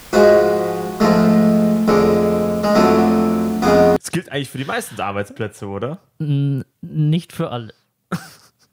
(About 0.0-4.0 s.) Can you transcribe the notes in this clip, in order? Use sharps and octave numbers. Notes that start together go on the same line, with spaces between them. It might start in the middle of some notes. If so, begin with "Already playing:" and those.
G#2 F3 G#3 F#4
G#2 F3 G#3 A3
F2 D3 G#3
G#3
F2 D3 F#3 A3
F2 C#3 G#3 B3